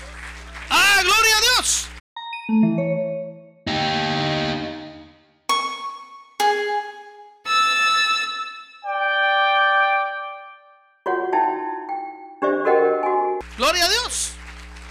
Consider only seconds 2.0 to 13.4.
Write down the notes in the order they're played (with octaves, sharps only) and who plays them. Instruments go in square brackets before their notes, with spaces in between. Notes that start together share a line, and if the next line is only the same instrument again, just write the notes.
[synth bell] A#5
D#7
A3
E3
C#5
[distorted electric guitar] D#4 G4
[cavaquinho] C#6
G#4
[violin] E6 A6
[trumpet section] D5 G5
[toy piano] F4 F#4 C#5 F#5
D#4 E4 E5 G5 A5
G5
D4 G4 C5 D5 E5
F#4 A4 A#4 D#5 F#5 G5
F#4 G#5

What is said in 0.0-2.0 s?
Ah, gloria a Dios.